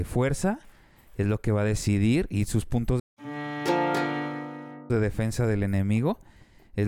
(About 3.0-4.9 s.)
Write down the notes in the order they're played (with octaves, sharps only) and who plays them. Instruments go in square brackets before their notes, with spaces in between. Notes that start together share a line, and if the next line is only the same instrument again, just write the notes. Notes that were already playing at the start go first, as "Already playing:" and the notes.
[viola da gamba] D3
[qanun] F3 A#3 A#4
B3 A#4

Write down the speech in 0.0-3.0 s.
fuerza, es lo que va a decidir, y sus puntos